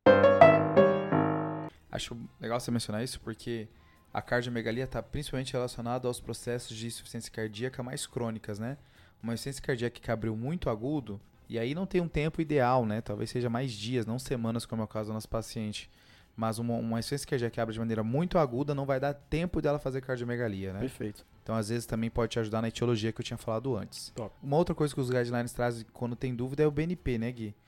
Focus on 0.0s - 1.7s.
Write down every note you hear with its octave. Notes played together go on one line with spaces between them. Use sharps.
G2 C5
C#5
G#1 E5
G3 C#5
G#1